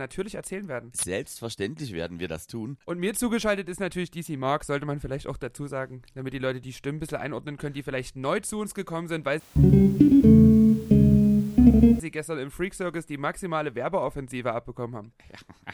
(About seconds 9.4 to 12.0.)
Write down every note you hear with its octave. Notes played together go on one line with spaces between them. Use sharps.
D2 C#3
F#3
G3
D4
C#4
E2 C#3 A3
D#2 C#3 G#3
C#2 C#3 B3
A#3
A3
A#3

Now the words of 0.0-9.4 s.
natürlich erzählen werden. selbstverständlich werden wir das tun. Und mir zugeschaltet ist natürlich DC Mark, sollte man vielleicht auch dazu sagen, damit die Leute die Stimmen ein bisschen einordnen können, die vielleicht neu zu uns gekommen sind, weil